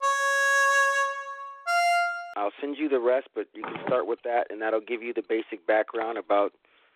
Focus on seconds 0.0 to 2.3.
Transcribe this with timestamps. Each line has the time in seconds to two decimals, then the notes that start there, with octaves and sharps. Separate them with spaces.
0.03 C#5
1.67 F5